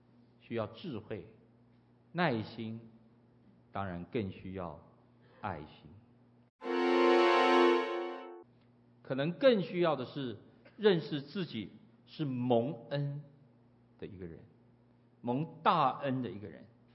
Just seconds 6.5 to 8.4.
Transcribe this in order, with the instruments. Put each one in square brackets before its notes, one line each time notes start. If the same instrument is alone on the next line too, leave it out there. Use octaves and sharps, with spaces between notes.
[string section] C4 F4 A4 A#4 C#5 F#5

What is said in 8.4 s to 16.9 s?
可能更需要的是认识自己是蒙恩的一个人，蒙大恩的一个人，